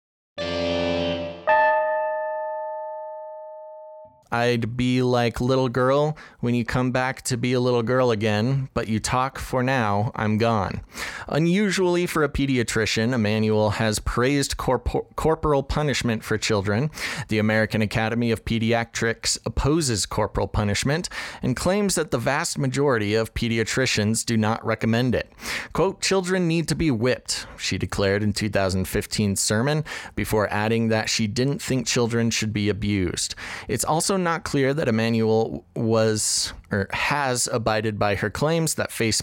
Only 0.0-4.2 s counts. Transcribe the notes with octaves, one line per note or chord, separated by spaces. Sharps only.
F2 E3 D5
D#5 A5